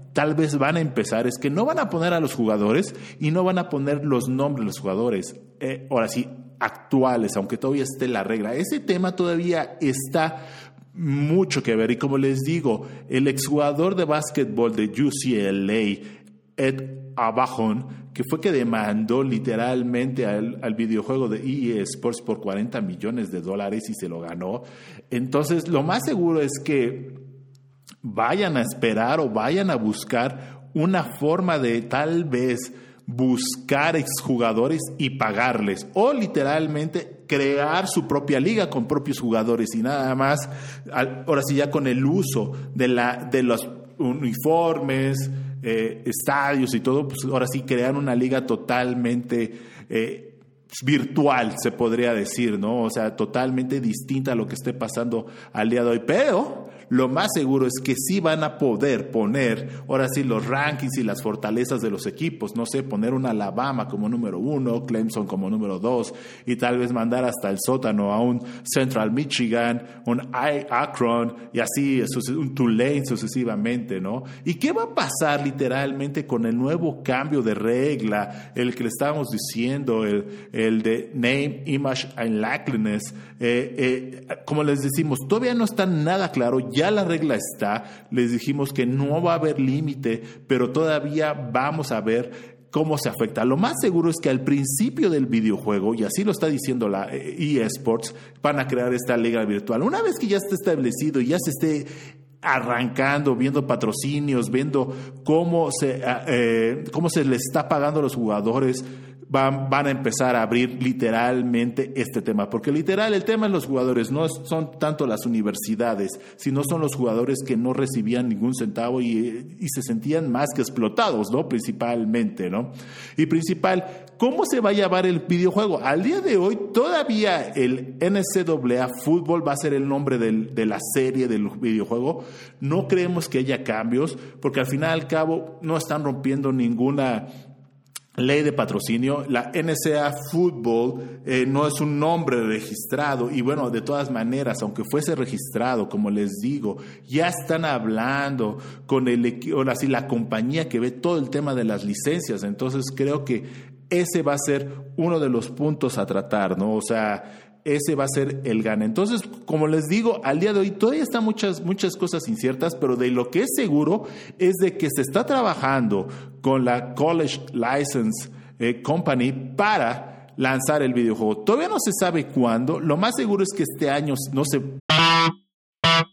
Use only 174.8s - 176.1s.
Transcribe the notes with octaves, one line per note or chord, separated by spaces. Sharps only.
D#3
E3
E3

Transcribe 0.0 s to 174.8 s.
tal vez van a empezar es que no van a poner a los jugadores y no van a poner los nombres de los jugadores, eh, ahora sí, actuales, aunque todavía esté la regla. Ese tema todavía está mucho que ver y como les digo, el exjugador de básquetbol de UCLA, Ed Abajón, que fue que demandó literalmente al, videojuego de EA Sports por 40 millones de dólares y se lo ganó. Entonces, lo más seguro es que vayan a esperar o vayan a buscar una forma de tal vez buscar exjugadores y pagarles o literalmente crear su propia liga con propios jugadores y nada más ahora sí ya con el uso de la de los uniformes eh, estadios y todo, pues ahora sí crean una liga totalmente eh, virtual, se podría decir, ¿no? O sea, totalmente distinta a lo que esté pasando al día de hoy. Pero lo más seguro es que sí van a poder poner, ahora sí, los rankings y las fortalezas de los equipos. No sé, poner un Alabama como número uno, Clemson como número dos, y tal vez mandar hasta el sótano a un Central Michigan, un Akron, y así, un Tulane sucesivamente, ¿no? ¿Y qué va a pasar literalmente con el nuevo cambio de regla, el que le estábamos diciendo, el, de Name, Image and Likeness? Eh, eh, como les decimos, todavía no está nada claro ya la regla está, les dijimos que no va a haber límite, pero todavía vamos a ver cómo se afecta. Lo más seguro es que al principio del videojuego, y así lo está diciendo la eSports, van a crear esta liga virtual. Una vez que ya esté establecido y ya se esté arrancando, viendo patrocinios, viendo cómo se, eh, cómo se les está pagando a los jugadores, van, van a empezar a abrir literalmente este tema, porque literal el tema de los jugadores no son tanto las universidades, sino son los jugadores que no recibían ningún centavo y, se sentían más que explotados, ¿no? Principalmente, ¿no? Y principal, ¿cómo se va a llamar el videojuego? Al día de hoy todavía el NCAA Fútbol va a ser el nombre del, de la serie del videojuego. No creemos que haya cambios, porque al final al cabo no están rompiendo ninguna ley de patrocinio, la NCA Football eh, no es un nombre registrado y bueno, de todas maneras, aunque fuese registrado, como les digo, ya están hablando con el ahora sí, la compañía que ve todo el tema de las licencias, entonces creo que ese va a ser uno de los puntos a tratar, ¿no? O sea, ese va a ser el gane. Entonces, como les digo, al día de hoy todavía están muchas, muchas cosas inciertas, pero de lo que es seguro es de que se está trabajando con la College License eh, Company para lanzar el videojuego. Todavía no se sabe cuándo, lo más seguro es que este año no se